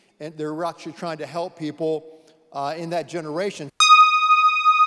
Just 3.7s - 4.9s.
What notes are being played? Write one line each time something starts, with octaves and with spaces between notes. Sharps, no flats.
D#6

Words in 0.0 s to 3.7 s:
and they're actually trying to help people uh, in that generation.